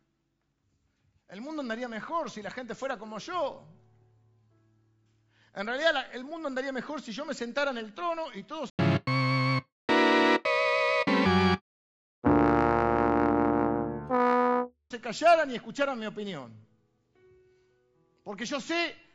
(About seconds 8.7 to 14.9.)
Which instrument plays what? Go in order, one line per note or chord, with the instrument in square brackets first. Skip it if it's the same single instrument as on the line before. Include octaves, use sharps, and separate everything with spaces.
[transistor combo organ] G#2 C#3 E3 F3
C3 C#6
A#3 D4 E4 F#4 A#4 B4
B4 C#5 D#5
G3 A3 C4 C#4 B4
F#2 F#3 G3 G#5 D6
[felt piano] D2 [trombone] A#2
[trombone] B3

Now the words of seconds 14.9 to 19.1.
se callaran y escucharan mi opinión. Porque yo sé